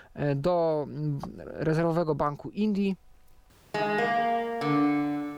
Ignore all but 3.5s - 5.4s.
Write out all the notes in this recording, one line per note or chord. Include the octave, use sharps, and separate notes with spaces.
G#3
A#3
D3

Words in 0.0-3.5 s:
do rezerwowego banku Indii